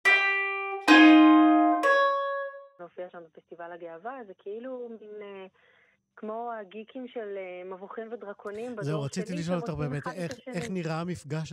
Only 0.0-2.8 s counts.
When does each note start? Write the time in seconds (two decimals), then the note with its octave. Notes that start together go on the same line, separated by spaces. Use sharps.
0.05 G4
0.88 D#4 F4 C5 G#5
1.83 C#5